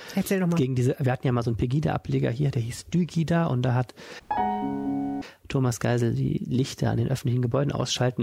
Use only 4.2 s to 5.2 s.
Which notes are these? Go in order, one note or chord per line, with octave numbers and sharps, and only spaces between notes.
G#5
G#3 F#5 A#5
C#3
C#3